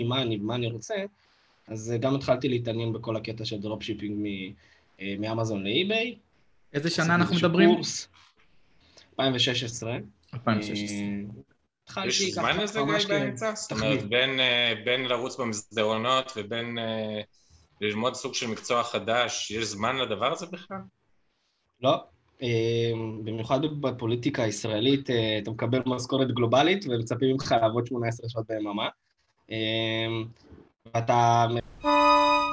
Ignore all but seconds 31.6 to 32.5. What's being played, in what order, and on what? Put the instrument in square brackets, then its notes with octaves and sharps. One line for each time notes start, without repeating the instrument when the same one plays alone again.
[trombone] D4 [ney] B5 [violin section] D#6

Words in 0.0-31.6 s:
מה אני ומה אני רוצה, אז גם התחלתי להתעניין בכל הקטע של drop shipping אה, מאמזון לאי-ביי. איזה שנה אנחנו מדברים? 2016. 2016. יש זמן לזה גיא באמצע? זאת אומרת, בין לרוץ במסדרונות ובין... ללמוד סוג של מקצוע חדש, יש זמן לדבר הזה בכלל? לא. Uh, במיוחד בפוליטיקה הישראלית, אתה מקבל משכורת גלובלית ומצפים ממך לעבוד 18 שעות ביממה. ואתה,